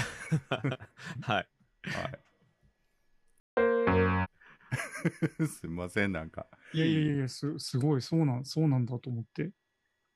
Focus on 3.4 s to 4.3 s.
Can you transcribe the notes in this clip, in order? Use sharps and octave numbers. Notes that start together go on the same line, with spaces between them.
A#3 C5
F#2